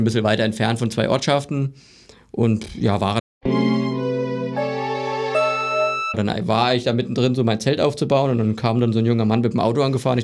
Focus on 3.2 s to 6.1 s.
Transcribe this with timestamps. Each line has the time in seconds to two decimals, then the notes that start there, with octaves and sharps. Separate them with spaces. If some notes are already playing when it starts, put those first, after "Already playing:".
3.45 C3 F#3 A3 C#4 C6
3.93 B4
4.56 G4 A4 C#5 D5 G#5
5.35 D#5 E6